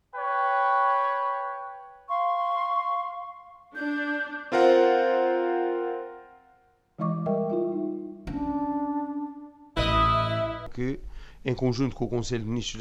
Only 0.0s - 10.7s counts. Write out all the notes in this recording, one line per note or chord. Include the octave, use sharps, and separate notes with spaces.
B4 C#5 G5
F5 C6 C#6
D4 G6
C4 F4 A#4 C5 F#5
E3 G#3 E4 D#5 C#6 D6
G3 A#4 D#5 E5 G5
E4 F4 E5
D#4
C#4 D4
A1 E4 B4 D#5 E5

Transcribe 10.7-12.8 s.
que, em conjunto com o Conselho de Ministros